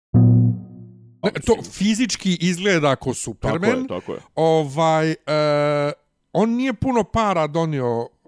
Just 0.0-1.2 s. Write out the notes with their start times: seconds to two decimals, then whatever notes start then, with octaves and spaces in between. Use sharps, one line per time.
0.14 A#2 F#3 B3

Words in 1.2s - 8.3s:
ne, to fizički izgleda ako Superman, Tako je, tako je. ovaj, e, on nije puno para donio